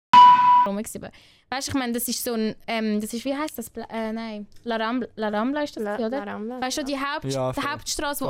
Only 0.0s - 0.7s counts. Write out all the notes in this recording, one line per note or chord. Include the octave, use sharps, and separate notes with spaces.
B5